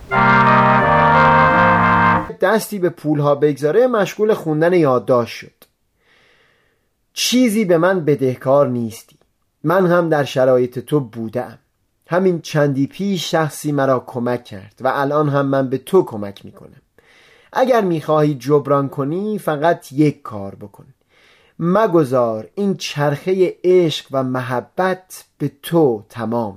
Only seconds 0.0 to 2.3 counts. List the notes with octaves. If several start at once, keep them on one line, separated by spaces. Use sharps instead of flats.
C3 G3 A#3 F5
D#5
F2 D#3 A#3 D5
C5
G#2 F3 A#3
C5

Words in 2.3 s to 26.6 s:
دستی به پولها بگذاره مشغول خوندن یادداشت شد. چیزی به من بدهکار نیستی. من هم در شرایط تو بودم. همین چندی پیش شخصی مرا کمک کرد و الان هم من به تو کمک می‌کنم. اگر می‌خواهی جبران کنی فقط یک کار بکن. مگذار این چرخه عشق و محبت به تو تمام